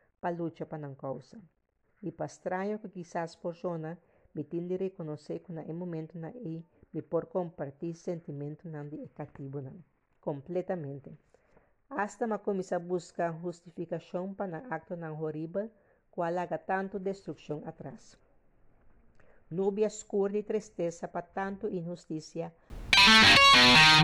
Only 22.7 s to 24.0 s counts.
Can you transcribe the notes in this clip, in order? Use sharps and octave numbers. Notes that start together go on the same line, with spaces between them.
G5 B5
A3
G2 A#3
C#5
B2
D#3